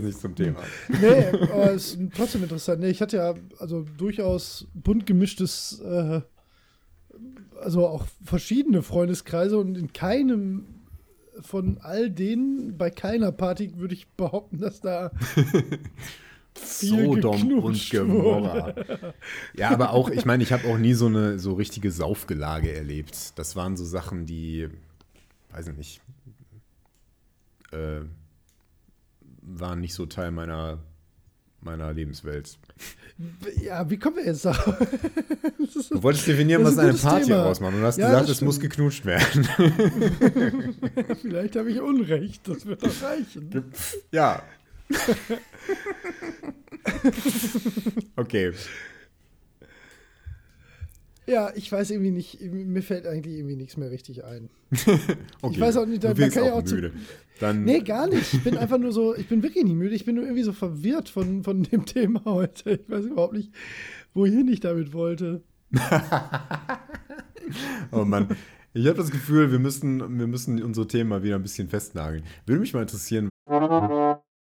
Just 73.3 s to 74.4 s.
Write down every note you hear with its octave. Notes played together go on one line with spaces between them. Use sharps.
D3
D#3
E3
G#2
D3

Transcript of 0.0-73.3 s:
nicht zum Thema. Nee, aber es ist trotzdem interessant. Nee, ich hatte ja also durchaus bunt gemischtes, äh, also auch verschiedene Freundeskreise und in keinem von all denen, bei keiner Party würde ich behaupten, dass da Sodom und Gomorra. ja, aber auch, ich meine, ich habe auch nie so eine so richtige Saufgelage erlebt. Das waren so Sachen, die, weiß ich nicht, äh, waren nicht so Teil meiner, meiner Lebenswelt. Ja, wie kommen wir jetzt da? Du wolltest definieren, was eine Party Thema. ausmacht und hast ja, gesagt, es muss geknutscht werden. Vielleicht habe ich Unrecht, das wird doch reichen. Ja, okay. Ja, ich weiß irgendwie nicht, mir fällt eigentlich irgendwie nichts mehr richtig ein. okay. Ich weiß auch nicht, da, man kann ja auch müde. Zu, Dann nee, gar nicht. Ich bin einfach nur so, ich bin wirklich nicht müde, ich bin nur irgendwie so verwirrt von, von dem Thema heute. Ich weiß überhaupt nicht, wohin ich damit wollte. oh Mann. Ich habe das Gefühl, wir müssen, wir müssen unsere Themen mal wieder ein bisschen festnageln. Würde mich mal interessieren,